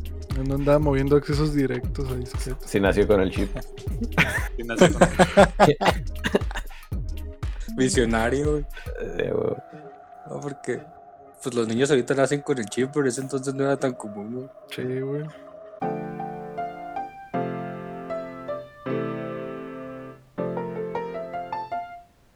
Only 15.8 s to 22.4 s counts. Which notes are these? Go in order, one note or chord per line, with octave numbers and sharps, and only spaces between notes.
D3 F3 A3 G5
G5
F5
G5
C3 F3 A3 F5
E5
D5
C3 E3 A3
C3 F3 A3 D5
A#4
A4
A#4
E5
F5
A5
F5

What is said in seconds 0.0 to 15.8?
yo no andaba moviendo accesos directos a disquetes. Sí nació con el chip. Y no sé cómo- Visionario, güey. Eh, güey. No, porque pues los niños ahorita lo hacen con el chip, pero ese entonces no era tan común, güey. Sí, güey.